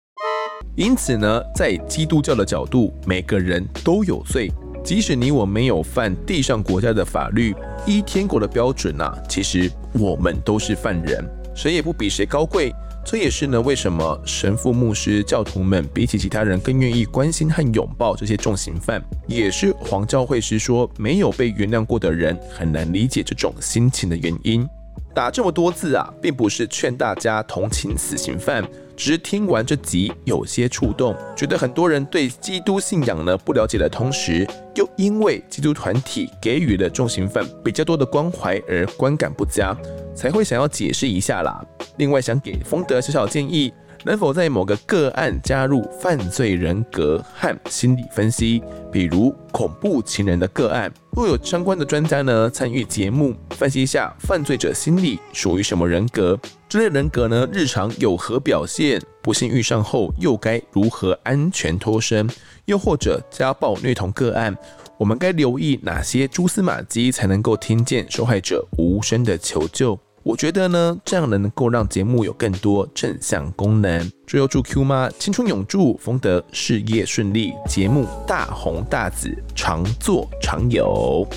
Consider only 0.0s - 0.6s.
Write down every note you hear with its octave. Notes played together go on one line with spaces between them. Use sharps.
A4 D#5 B5 C6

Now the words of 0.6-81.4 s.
因此呢，在基督教的角度，每个人都有罪，即使你我没有犯地上国家的法律，依天国的标准啊，其实我们都是犯人，谁也不比谁高贵。这也是呢，为什么神父、牧师、教徒们比起其他人更愿意关心和拥抱这些重刑犯，也是黄教会师说没有被原谅过的人很难理解这种心情的原因。打这么多字啊，并不是劝大家同情死刑犯，只是听完这集有些触动，觉得很多人对基督信仰呢不了解的同时，又因为基督团体给予了重刑犯比较多的关怀而观感不佳，才会想要解释一下啦。另外，想给丰德小小建议。能否在某个个案加入犯罪人格和心理分析，比如恐怖情人的个案？若有相关的专家呢参与节目，分析一下犯罪者心理属于什么人格？这类人格呢日常有何表现？不幸遇上后又该如何安全脱身？又或者家暴虐童个案，我们该留意哪些蛛丝马迹，才能够听见受害者无声的求救？我觉得呢，这样能够让节目有更多正向功能。最后祝 Q 妈青春永驻，丰德事业顺利，节目大红大紫，常做常有。